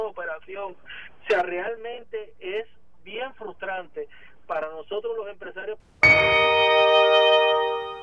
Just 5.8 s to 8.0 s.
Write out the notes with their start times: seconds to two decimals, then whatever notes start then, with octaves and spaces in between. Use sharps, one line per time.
6.03 G4 A#4 D#5 C#7